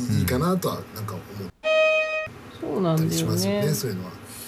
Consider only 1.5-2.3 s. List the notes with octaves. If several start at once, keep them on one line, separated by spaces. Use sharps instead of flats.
D#5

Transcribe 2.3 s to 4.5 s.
思ったりしますよね。そういうのは。